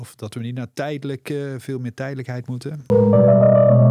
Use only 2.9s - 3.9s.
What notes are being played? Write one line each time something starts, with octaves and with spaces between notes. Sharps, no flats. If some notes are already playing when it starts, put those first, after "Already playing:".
Already playing: A2 G#3 A#4 B4
B2 G3 D5
E5
D#5
D5
B2 G#3 C#5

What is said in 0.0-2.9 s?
Of dat we niet naar tijdelijk, uh, veel meer tijdelijkheid moeten.